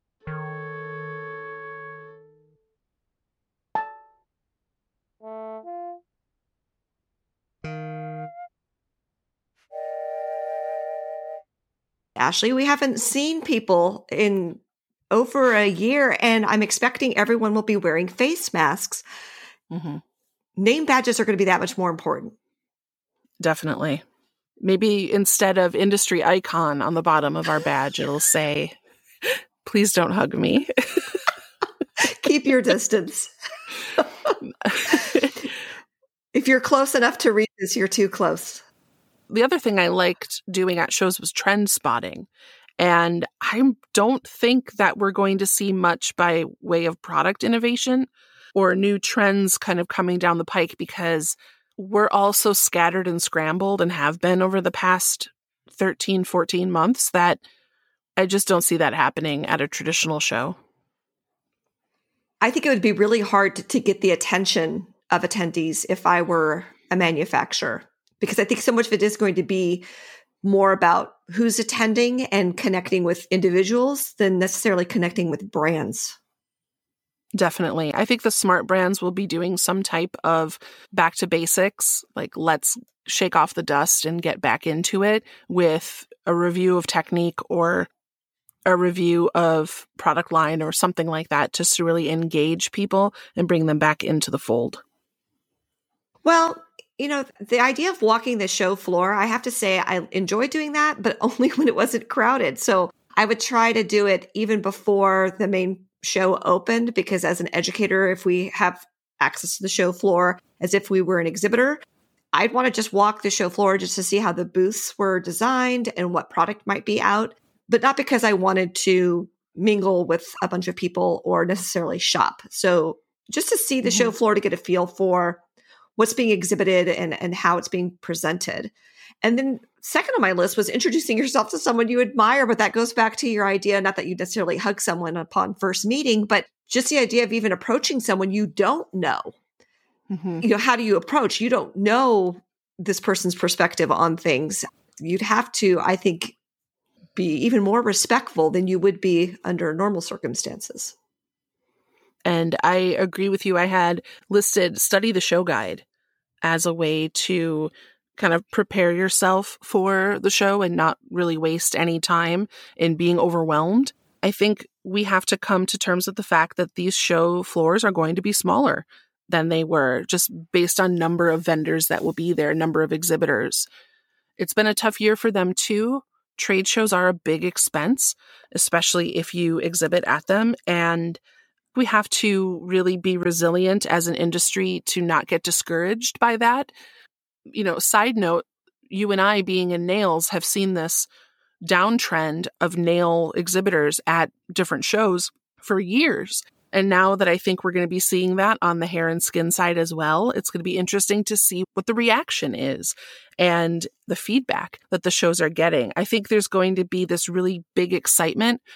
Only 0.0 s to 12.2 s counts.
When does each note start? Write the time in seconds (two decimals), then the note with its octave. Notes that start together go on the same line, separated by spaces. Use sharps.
0.27 D#3 A4 C#5
3.75 A5
5.23 A3
5.65 F4
7.64 D#3 F5
9.72 A#4 D5 D#5 G5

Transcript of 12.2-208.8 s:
Ashley. We haven't seen people in over a year, and I'm expecting everyone will be wearing face masks. Mm-hmm. Name badges are going to be that much more important. Definitely. Maybe instead of industry icon on the bottom of our badge, it'll say, please don't hug me. Keep your distance. if you're close enough to read this, you're too close. The other thing I liked doing at shows was trend spotting. And I don't think that we're going to see much by way of product innovation or new trends kind of coming down the pike because we're all so scattered and scrambled and have been over the past 13, 14 months that I just don't see that happening at a traditional show. I think it would be really hard to, get the attention of attendees if I were a manufacturer because I think so much of it is going to be more about who's attending and connecting with individuals than necessarily connecting with brands. Definitely. I think the smart brands will be doing some type of back to basics, like let's shake off the dust and get back into it with a review of technique or a review of product line or something like that just to really engage people and bring them back into the fold. Well, you know, the idea of walking the show floor, I have to say I enjoyed doing that, but only when it wasn't crowded. So I would try to do it even before the main show opened because as an educator, if we have access to the show floor as if we were an exhibitor, I'd want to just walk the show floor just to see how the booths were designed and what product might be out, but not because I wanted to mingle with a bunch of people or necessarily shop. So just to see the mm-hmm. show floor to get a feel for what's being exhibited and, and how it's being presented. And then second on my list was introducing yourself to someone you admire, but that goes back to your idea, not that you necessarily hug someone upon first meeting, but just the idea of even approaching someone you don't know. Mm-hmm. You know, how do you approach? You don't know this person's perspective on things. You'd have to, I think, be even more respectful than you would be under normal circumstances. And I agree with you. I had listed study the show guide as a way to kind of prepare yourself for the show and not really waste any time in being overwhelmed. I think we have to come to terms with the fact that these show floors are going to be smaller than they were just based on number of vendors that will be there, number of exhibitors. It's been a tough year for them too. Trade shows are a big expense, especially if you exhibit at them. And we have to really be resilient as an industry to not get discouraged by that. You know, side note, you and I being in nails have seen this downtrend of nail exhibitors at different shows for years. And now that I think we're going to be seeing that on the hair and skin side as well, it's going to be interesting to see what the reaction is and the feedback that the shows are getting. I think there's going to be this really big excitement